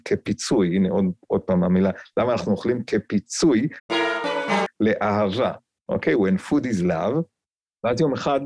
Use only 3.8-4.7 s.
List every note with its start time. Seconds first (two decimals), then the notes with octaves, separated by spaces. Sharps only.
3.90 A2 E4 A#4
4.24 C#4 B4
4.48 F#3 G3 A3